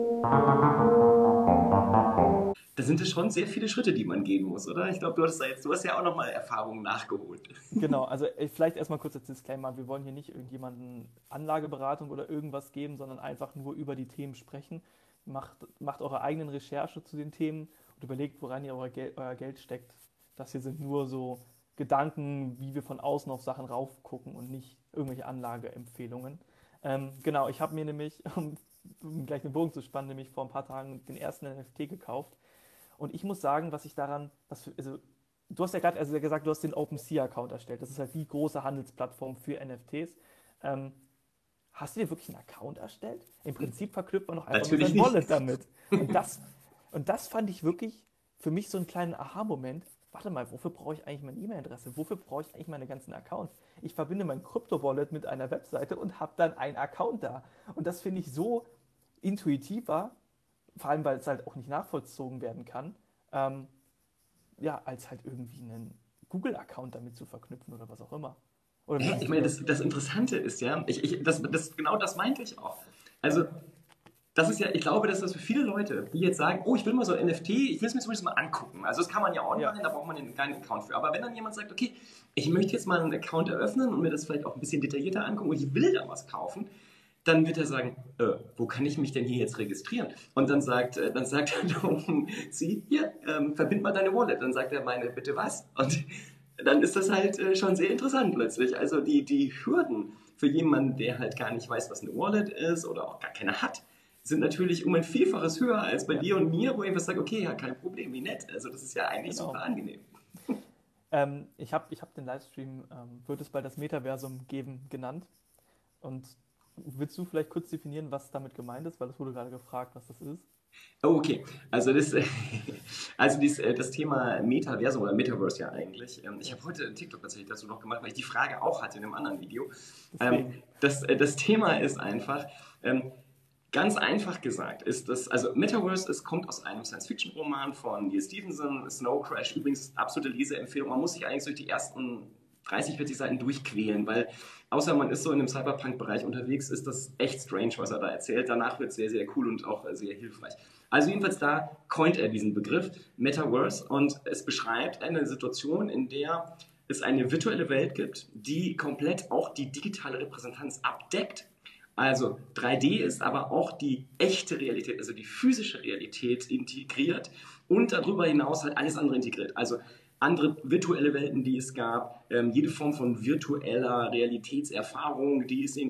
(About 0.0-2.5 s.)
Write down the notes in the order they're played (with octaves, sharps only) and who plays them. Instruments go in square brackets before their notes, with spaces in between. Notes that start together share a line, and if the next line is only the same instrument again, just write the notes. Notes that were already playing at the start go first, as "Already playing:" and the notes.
Already playing: [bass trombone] A#3
[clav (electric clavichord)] A#2
[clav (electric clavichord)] C#3 [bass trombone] A3
[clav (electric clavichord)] C#3
D3
[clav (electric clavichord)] A#2 [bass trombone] A#3
[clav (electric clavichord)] A#2
A2
F2
G2
A2
[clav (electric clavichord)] F2 [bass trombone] G3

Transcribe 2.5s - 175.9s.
da sind es schon sehr viele Schritte, die man gehen muss, oder? Ich glaube, du hast, jetzt, du hast ja auch nochmal Erfahrungen nachgeholt. Genau, also äh, vielleicht erstmal kurz als Disclaimer, wir wollen hier nicht irgendjemanden Anlageberatung oder irgendwas geben, sondern einfach nur über die Themen sprechen. Macht, macht eure eigenen Recherche zu den Themen und überlegt, woran ihr euer Geld, euer Geld steckt. Das hier sind nur so Gedanken, wie wir von außen auf Sachen raufgucken und nicht irgendwelche Anlageempfehlungen. Ähm, genau, ich habe mir nämlich, um, um gleich den Bogen zu spannen, nämlich vor ein paar Tagen den ersten NFT gekauft und ich muss sagen, was ich daran, was, also, du hast ja gerade also gesagt, du hast den OpenSea-Account erstellt. Das ist halt die große Handelsplattform für NFTs. Ähm, hast du dir wirklich einen Account erstellt? Im Prinzip verknüpft man noch einfach Natürlich nur Wallet damit. Und das, und das fand ich wirklich für mich so einen kleinen Aha-Moment. Warte mal, wofür brauche ich eigentlich meine E-Mail-Adresse? Wofür brauche ich eigentlich meine ganzen Accounts? Ich verbinde mein Krypto-Wallet mit einer Webseite und habe dann einen Account da. Und das finde ich so intuitiver vor allem, weil es halt auch nicht nachvollzogen werden kann, ähm, ja, als halt irgendwie einen Google-Account damit zu verknüpfen oder was auch immer. Oder ich meine, das, das, Interessante ist ja, ich, ich, das, das, genau das meinte ich auch. Also, das ist ja, ich glaube, dass das für viele Leute, die jetzt sagen, oh, ich will mal so ein NFT, ich will es mir zumindest mal angucken. Also, das kann man ja online, ja. da braucht man einen kleinen Account für. Aber wenn dann jemand sagt, okay, ich möchte jetzt mal einen Account eröffnen und mir das vielleicht auch ein bisschen detaillierter angucken und ich will da was kaufen, dann wird er sagen, äh, wo kann ich mich denn hier jetzt registrieren? Und dann sagt, äh, dann sagt er, sie, hier, ähm, verbind mal deine Wallet. Dann sagt er, meine, bitte was? Und dann ist das halt äh, schon sehr interessant plötzlich. Also die, die Hürden für jemanden, der halt gar nicht weiß, was eine Wallet ist oder auch gar keine hat, sind natürlich um ein Vielfaches höher als bei ja. dir und mir, wo ich einfach sage, okay, ja, kein Problem, wie nett. Also das ist ja eigentlich genau. super angenehm. Ähm, ich habe ich hab den Livestream, ähm, wird es bald das Metaversum geben, genannt. Und Willst du vielleicht kurz definieren, was damit gemeint ist? Weil es wurde gerade gefragt, was das ist. Oh, okay. Also das, also dies, äh, das Thema Metaversum oder Metaverse ja eigentlich. Ähm, ich habe heute einen TikTok tatsächlich dazu noch gemacht, weil ich die Frage auch hatte in einem anderen Video. Ähm, das, äh, das Thema ist einfach, ähm, ganz einfach gesagt, ist das, also Metaverse, es kommt aus einem Science-Fiction-Roman von Neil Stevenson, Snow Crash, übrigens absolute Leseempfehlung. Man muss sich eigentlich durch die ersten 30, 40 Seiten durchquälen, weil außer man ist so in einem Cyberpunk-Bereich unterwegs, ist das echt strange, was er da erzählt. Danach wird es sehr, sehr cool und auch sehr hilfreich. Also jedenfalls da coint er diesen Begriff Metaverse und es beschreibt eine Situation, in der es eine virtuelle Welt gibt, die komplett auch die digitale Repräsentanz abdeckt. Also 3D ist aber auch die echte Realität, also die physische Realität integriert und darüber hinaus halt alles andere integriert. Also andere virtuelle Welten, die es gab, ähm, jede Form von virtueller Realitätserfahrung, die es in